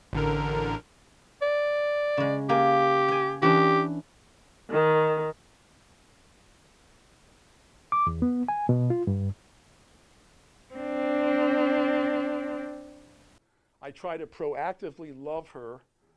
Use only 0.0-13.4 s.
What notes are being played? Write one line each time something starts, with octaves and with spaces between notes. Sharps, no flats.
A1 D3 A#4
D5
C#3 G#3
A#3 G4 F5 G#5
G5 G#5
E3 C#4 D4 G4
D#3
D6
E2
B3
G#5
B2
F4
G2
C4 D4